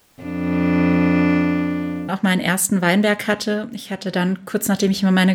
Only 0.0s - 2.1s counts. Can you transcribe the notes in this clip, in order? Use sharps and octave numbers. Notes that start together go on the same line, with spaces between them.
F2 D4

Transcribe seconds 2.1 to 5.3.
auch meinen ersten Weinberg hatte, ich hatte dann kurz nachdem ich mir meine